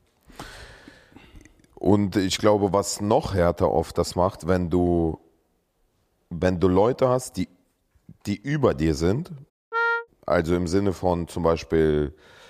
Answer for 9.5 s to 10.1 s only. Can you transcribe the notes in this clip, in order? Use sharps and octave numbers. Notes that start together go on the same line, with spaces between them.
A#4